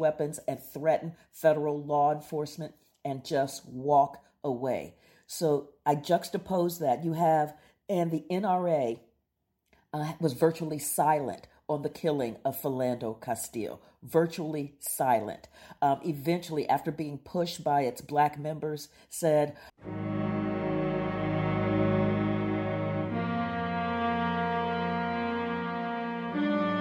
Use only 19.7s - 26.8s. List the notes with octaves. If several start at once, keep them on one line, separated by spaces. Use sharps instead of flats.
G#1 G#2 D#3 F#3
F2 F3 A#3
G#2 F#3 D4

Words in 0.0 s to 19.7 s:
weapons and threaten federal law enforcement and just walk away. So I juxtapose that. You have, and the NRA uh, was virtually silent on the killing of Philando Castile, virtually silent. Um, eventually, after being pushed by its black members, said,